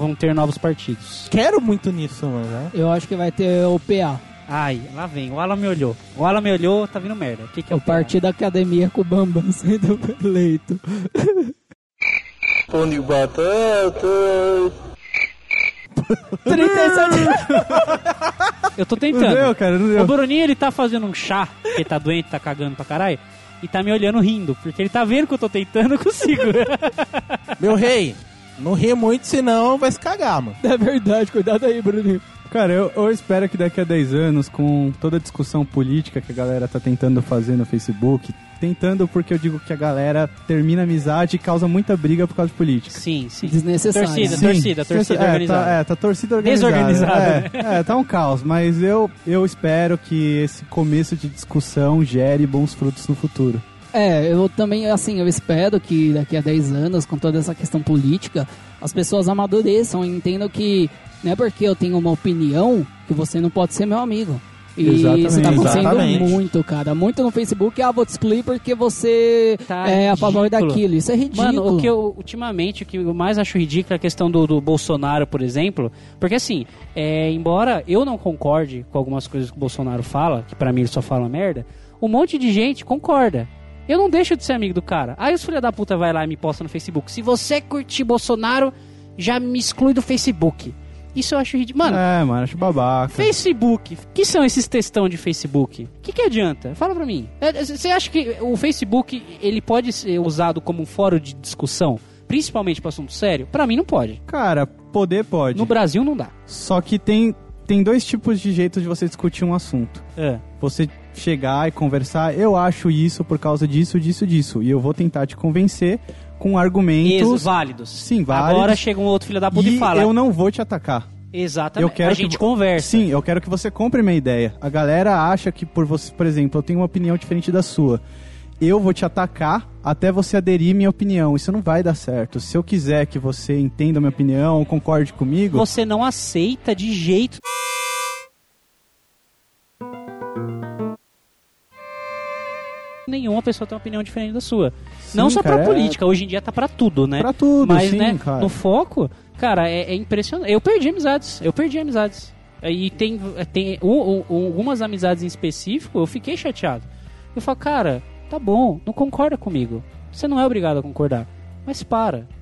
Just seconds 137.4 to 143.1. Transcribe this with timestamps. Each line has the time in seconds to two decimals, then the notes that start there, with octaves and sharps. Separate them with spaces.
137.45 B4 C5 D6
139.81 B3
139.93 F5
140.08 G4
140.21 B4
140.36 A#2
140.49 F5
140.62 D#4
140.79 A3
141.76 C5 D5